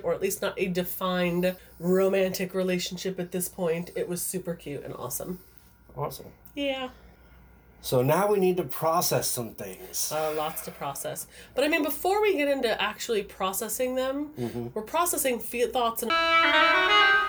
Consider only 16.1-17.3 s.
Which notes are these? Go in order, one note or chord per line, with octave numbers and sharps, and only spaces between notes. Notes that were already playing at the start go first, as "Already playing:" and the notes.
Already playing: E4
D4
D#4
E4
F#4
G#4
G4